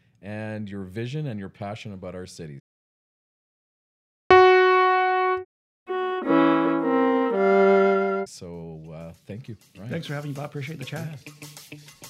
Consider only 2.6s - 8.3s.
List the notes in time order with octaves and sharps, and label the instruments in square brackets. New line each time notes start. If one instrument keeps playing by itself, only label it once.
[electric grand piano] F#4
[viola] F#4
E3 C#4
C4 A#4
G3 F5